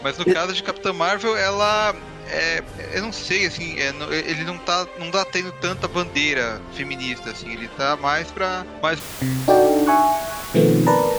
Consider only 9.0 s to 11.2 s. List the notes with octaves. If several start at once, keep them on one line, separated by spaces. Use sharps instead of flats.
C3
D4 D#4 F#4 A4 D5 G5
E5 G#5 C#6 F#6
B2 D#3 F3 A3 B3 C4
A#4 B4 D5 A5 A#5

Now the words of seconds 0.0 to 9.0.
Mas no caso de Capitã Marvel, ela é, eu não sei, assim, é, ele não tá, não tá tendo tanta bandeira feminista, assim, ele tá mais pra mais